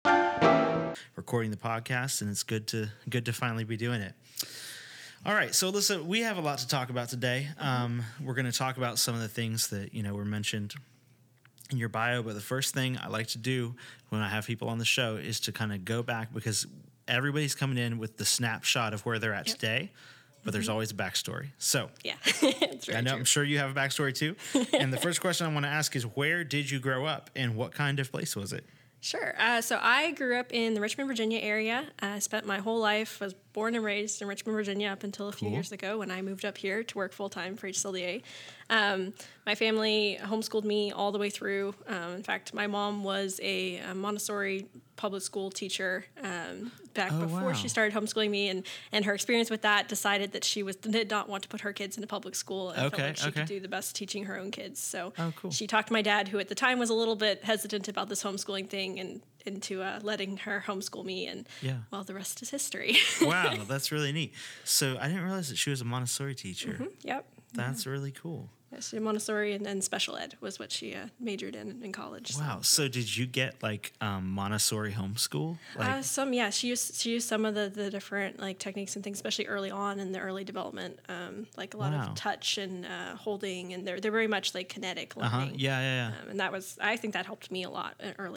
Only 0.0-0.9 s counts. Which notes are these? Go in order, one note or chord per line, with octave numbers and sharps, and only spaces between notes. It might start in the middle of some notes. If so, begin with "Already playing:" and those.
D4 F4 F5 G5 A5
E3 A#3 C#4 G4 E5